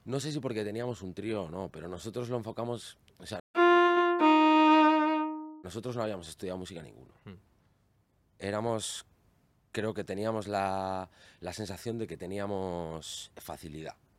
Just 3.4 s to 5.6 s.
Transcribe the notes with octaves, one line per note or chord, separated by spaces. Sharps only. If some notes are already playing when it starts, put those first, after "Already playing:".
F4
D#4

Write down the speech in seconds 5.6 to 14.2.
nosotros no habíamos estudiado música ninguno. Hmm. Éramos, creo que teníamos la, la sensación de que teníamos facilidad,